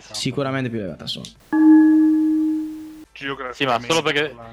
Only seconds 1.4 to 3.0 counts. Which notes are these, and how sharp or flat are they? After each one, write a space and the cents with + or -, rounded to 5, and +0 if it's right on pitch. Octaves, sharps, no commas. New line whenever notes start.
D#4 +5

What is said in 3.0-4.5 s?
Geograficamente Sì, ma solo perché,